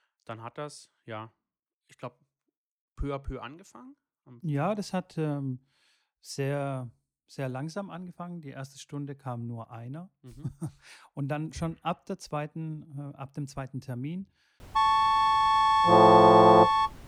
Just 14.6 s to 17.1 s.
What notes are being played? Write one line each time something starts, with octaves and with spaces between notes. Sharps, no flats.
A5 C#6
A2 F3